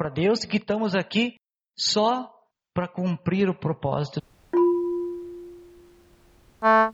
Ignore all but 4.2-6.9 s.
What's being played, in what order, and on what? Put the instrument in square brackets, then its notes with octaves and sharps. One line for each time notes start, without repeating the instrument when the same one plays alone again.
[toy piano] F4 B5
[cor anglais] A3